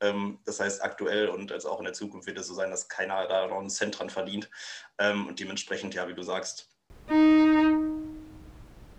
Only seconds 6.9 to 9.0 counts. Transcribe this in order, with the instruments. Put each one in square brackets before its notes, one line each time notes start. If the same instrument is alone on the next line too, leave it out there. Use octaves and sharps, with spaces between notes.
[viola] D#4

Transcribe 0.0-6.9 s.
Ähm, das heißt, aktuell und als auch in der Zukunft wird es so sein, dass keiner da noch einen Cent dran verdient. Ähm, und dementsprechend, ja, wie du sagst,